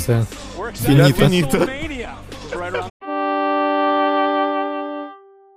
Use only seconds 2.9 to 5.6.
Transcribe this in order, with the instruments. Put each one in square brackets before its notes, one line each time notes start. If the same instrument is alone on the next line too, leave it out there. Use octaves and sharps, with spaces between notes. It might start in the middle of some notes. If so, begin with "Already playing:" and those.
[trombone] D4 [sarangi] G4